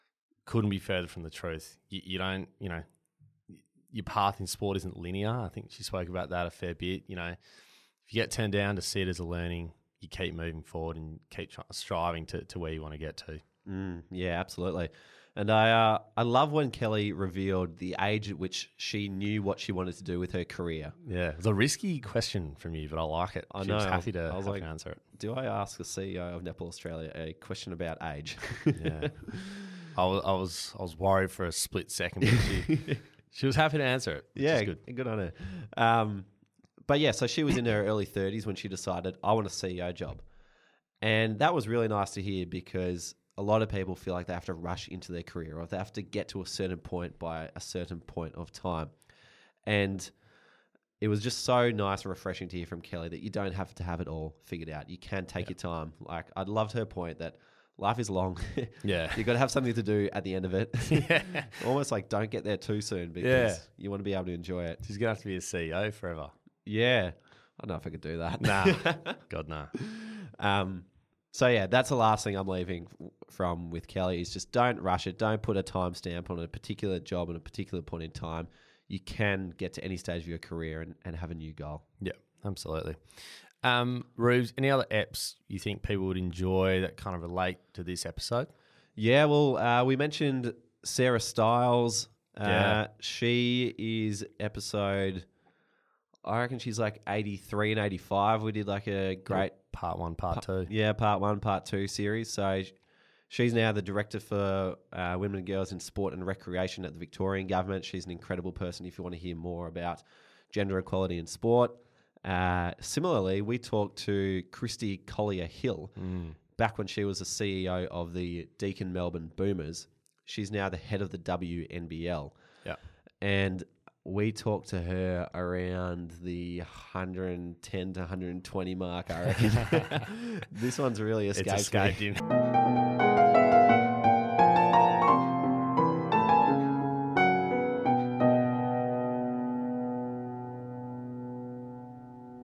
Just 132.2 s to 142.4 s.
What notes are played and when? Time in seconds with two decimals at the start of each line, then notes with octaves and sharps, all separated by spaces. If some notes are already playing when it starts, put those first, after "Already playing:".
Already playing: E3 A3
132.30 B2 D#5
132.54 G5
132.66 B2
132.76 G5
132.99 G#3 F#5
133.17 F5
133.34 B3 E5
133.52 F5
133.69 A#2 F#5
134.04 A#2 G5
134.38 F3 G#5
134.56 A5
134.73 A#3 A#5
135.02 C#6
135.08 C3 C6
135.43 C3
135.77 E3 B5
136.12 A3 A5
136.29 G#5
136.47 C#3
136.81 C#3
137.16 F#3 F#5
137.51 B3
137.85 B2 G5
138.20 B2 D#5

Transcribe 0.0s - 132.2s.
Couldn't be further from the truth. You, you don't, you know, your path in sport isn't linear. I think she spoke about that a fair bit. You know if you get turned down to see it as a learning, you keep moving forward and keep striving to, to where you want to get to. Mm, yeah, absolutely. And I uh, I love when Kelly revealed the age at which she knew what she wanted to do with her career. Yeah, it's a risky question from you, but I like it. I she know. Was happy to, I was like, answer it. Do I ask the CEO of Netball Australia a question about age? yeah, I was, I was I was worried for a split second, but she, she was happy to answer it. yeah, good. good on her. Um, but yeah, so she was in her early 30s when she decided, I want a CEO job. And that was really nice to hear because a lot of people feel like they have to rush into their career or they have to get to a certain point by a certain point of time. And it was just so nice and refreshing to hear from Kelly that you don't have to have it all figured out. You can take yeah. your time. Like, I loved her point that life is long. yeah. You've got to have something to do at the end of it. yeah. Almost like don't get there too soon because yeah. you want to be able to enjoy it. She's going to have to be a CEO forever. Yeah. I don't know if I could do that. Nah. God, nah. Um, so yeah, that's the last thing I'm leaving from with Kelly is just don't rush it. Don't put a timestamp on a particular job at a particular point in time. You can get to any stage of your career and, and have a new goal. Yeah, absolutely. Um, Rubes, any other apps you think people would enjoy that kind of relate to this episode? Yeah, well, uh, we mentioned Sarah Stiles. Uh, yeah. She is episode I reckon she's like 83 and 85. We did like a great part one, part two. Yeah, part one, part two series. So she's now the director for uh, women and girls in sport and recreation at the Victorian government. She's an incredible person if you want to hear more about gender equality in sport. Uh, similarly, we talked to Christy Collier Hill mm. back when she was the CEO of the Deakin Melbourne Boomers. She's now the head of the WNBL. Yeah. And we talked to her around the 110 to 120 mark, I reckon. this one's really escaped, it's escaped me.